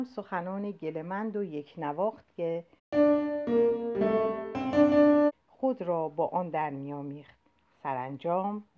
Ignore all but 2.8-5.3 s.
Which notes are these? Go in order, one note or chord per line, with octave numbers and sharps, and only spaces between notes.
D4
A#3
G3
A3
C4
D4
D4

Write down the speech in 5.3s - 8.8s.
خود را با آن در میامیخت سرانجام